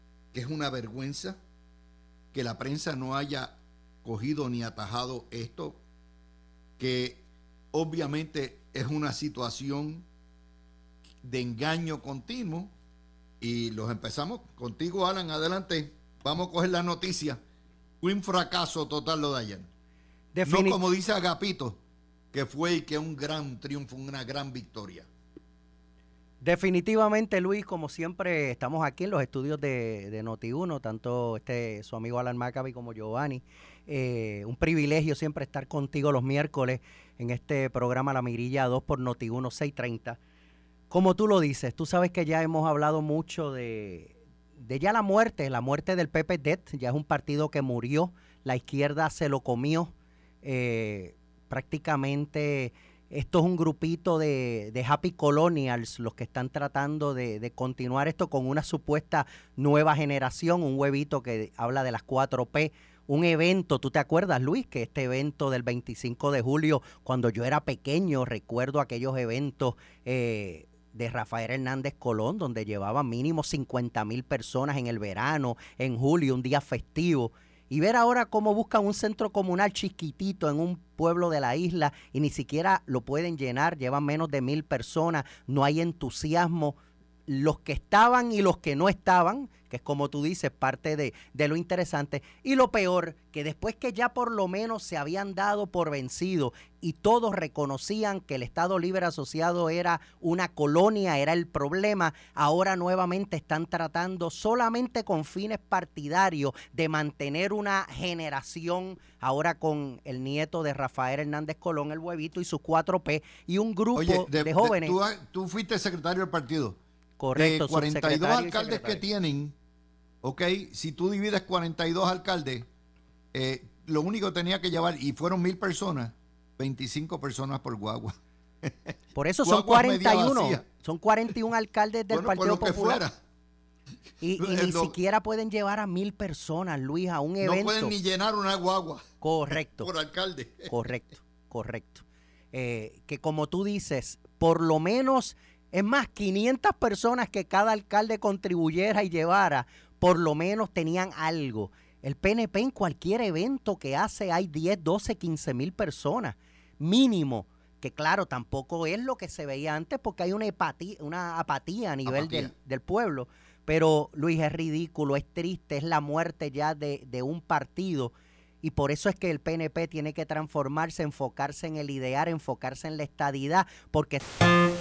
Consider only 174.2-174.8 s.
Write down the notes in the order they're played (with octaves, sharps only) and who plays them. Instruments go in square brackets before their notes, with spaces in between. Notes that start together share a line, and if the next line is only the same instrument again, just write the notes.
[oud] F3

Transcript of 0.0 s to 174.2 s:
que es una vergüenza que la prensa no haya cogido ni atajado esto, que obviamente es una situación de engaño continuo. Y los empezamos contigo, Alan, adelante. Vamos a coger la noticia. Un fracaso total lo de ayer. no como dice Agapito, que fue y que un gran triunfo, una gran victoria. Definitivamente, Luis, como siempre, estamos aquí en los estudios de, de Noti1, tanto este su amigo Alan Maccabi como Giovanni. Eh, un privilegio siempre estar contigo los miércoles en este programa La Mirilla 2 por Noti1 630. Como tú lo dices, tú sabes que ya hemos hablado mucho de, de ya la muerte, la muerte del PPD, ya es un partido que murió, la izquierda se lo comió, eh, prácticamente esto es un grupito de, de, happy colonials, los que están tratando de, de, continuar esto con una supuesta nueva generación, un huevito que habla de las 4P, un evento, ¿tú te acuerdas, Luis? Que este evento del 25 de julio, cuando yo era pequeño, recuerdo aquellos eventos eh, de Rafael Hernández Colón, donde llevaba mínimo 50 mil personas en el verano, en julio, un día festivo y ver ahora cómo buscan un centro comunal chiquitito en un pueblo de la isla y ni siquiera lo pueden llenar, llevan menos de mil personas, no hay entusiasmo. Los que estaban y los que no estaban, que es como tú dices, parte de, de, lo interesante. Y lo peor, que después que ya por lo menos se habían dado por vencido y todos reconocían que el Estado Libre Asociado era una colonia, era el problema, ahora nuevamente están tratando solamente con fines partidarios de mantener una generación, ahora con el nieto de Rafael Hernández Colón, el huevito y sus 4P, y un grupo de, jóvenes. tú, tú, fuiste secretario del partido. Correcto. De 42 alcaldes que tienen, ok, si tú divides 42 alcaldes, eh, lo único que tenía que llevar, y fueron mil personas, 25 personas por guagua. Por eso son 41. Son 41 alcaldes del Partido Popular. Y, ni siquiera pueden llevar a mil personas, Luis, a un evento. No pueden ni llenar una guagua. Correcto. Por alcalde. Correcto, correcto. Eh, que como tú dices, por lo menos, es más, 500 personas que cada alcalde contribuyera y llevara, por lo menos tenían algo. El PNP en cualquier evento que hace hay 10, 12, 15 mil personas mínimo, que claro, tampoco es lo que se veía antes porque hay una, una apatía a nivel Del, pueblo. Pero Luis, es ridículo, es triste, es la muerte ya de, de un partido. Y por eso es que el PNP tiene que transformarse, enfocarse en el idear, enfocarse en la estadidad, porque